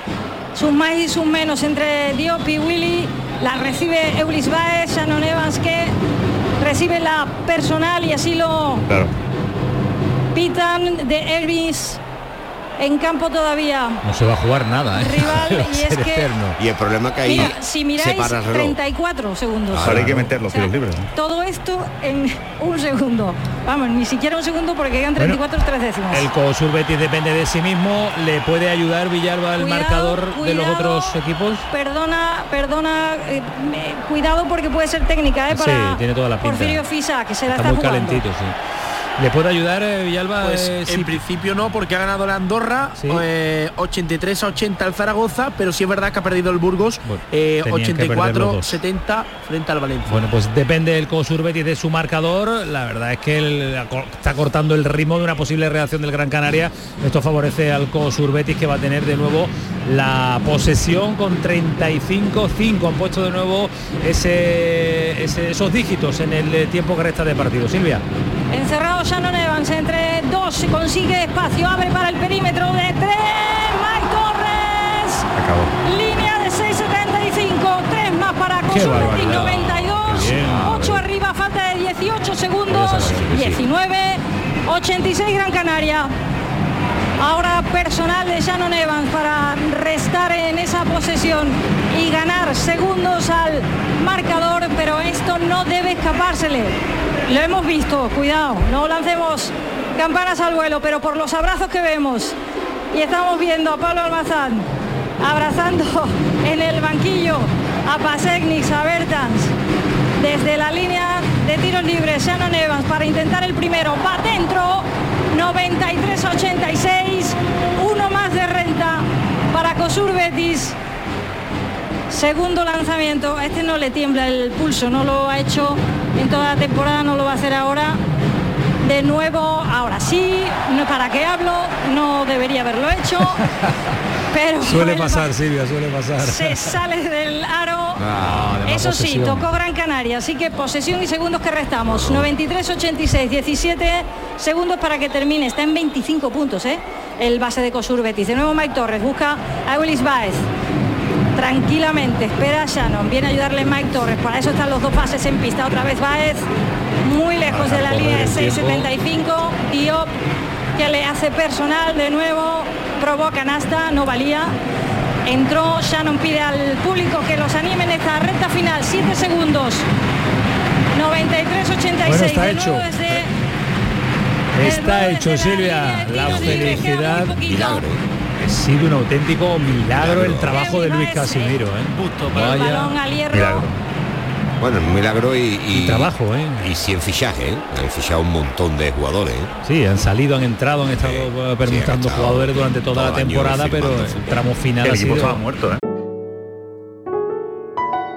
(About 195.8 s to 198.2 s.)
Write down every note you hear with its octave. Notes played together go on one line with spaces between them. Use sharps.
G#2 F#3 A3 A4
F#4
G#4
A4
B5
F#5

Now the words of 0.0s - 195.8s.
Sus más y sus menos entre Diop y Willy, la recibe Eulis Baez, Shannon Evans que recibe la personal y así lo pitan de Elvis en campo todavía. No se va a jugar nada, ¿eh? Rival y es que y el problema que hay si miráis 34 segundos. Ahora hay que meter los libres. Todo esto en un segundo. Vamos, ni siquiera un segundo porque quedan 34 tres décimas. El COSUR Betis depende de sí mismo, le puede ayudar Villalba el marcador de los otros equipos. Perdona, perdona, eh, cuidado porque puede ser técnica, ¿eh? Para sí, tiene toda la pinta. Porfirio Fisa, que se la está, está muy calentito, sí. ¿Le puede ayudar eh, Villalba? Pues eh, en principio no, porque ha ganado la Andorra 83 eh, a 80 al Zaragoza, pero sí es verdad que ha perdido el Burgos 84-70 frente al Valencia. Bueno, pues depende el Cosur Betis de su marcador. La verdad es que él está cortando el ritmo de una posible reacción del Gran Canaria. Esto favorece al Cosur Betis que va a tener de nuevo la posesión con 35-5. Han puesto de nuevo ese, esos dígitos en el tiempo que resta de partido. Silvia. Encerrado Shannon Evans entre dos, consigue espacio, abre para el perímetro de tres, Mike Torres. Línea de 6.75, tres más para Cosubetti, 92, 8 arriba, falta de 18 segundos, 19, 86 Gran Canaria. Ahora personal de Shannon Evans para restar en esa posesión y ganar segundos al marcador, pero esto no debe escapársele. Lo hemos visto, cuidado, no lancemos campanas al vuelo, pero por los abrazos que vemos. Y estamos viendo a Pablo Almazán abrazando en el banquillo a Pasecnix, a Bertans, desde la línea de tiros libres, Shannon Evans para intentar el primero, va dentro, 93-86, uno más de renta para Cosur Betis. Segundo lanzamiento, este no le tiembla el pulso, no lo ha hecho en toda la temporada, no lo va a hacer ahora. De nuevo, ahora sí, no para qué hablo, no debería haberlo hecho. Pero suele pasar, Silvia, suele pasar. Se sale del aro. Eso sí, tocó Gran Canaria, así que posesión y segundos que restamos. 93, 86, 17 segundos para que termine. Está en 25 puntos, ¿eh? El base de Cosur Betis. De nuevo Mike Torres busca a Willis Baez tranquilamente. Espera a Shannon. Viene a ayudarle Mike Torres. Para eso están los dos pases en pista. Otra vez Baez. Muy lejos de la línea de 6.75. Diop que le hace personal de nuevo, provoca hasta, no valía. Entró, Shannon pide al público que los anime en esta recta final, 7 segundos. 93-86. Bueno, está hecho. Está hecho, Silvia. La felicidad. Milagro. Ha sido un auténtico milagro, el trabajo de Luis Casimiro. ¿eh? Vaya. Milagro. Bueno, un milagro y, y, trabajo, ¿eh? Y sin fichaje, ¿eh? Han fichado un montón de jugadores. ¿eh? Sí, han salido, han entrado, han estado sí, permutando sí, jugadores durante toda la temporada, pero el tramo final el ha equipo sido... estaba muerto, ¿eh?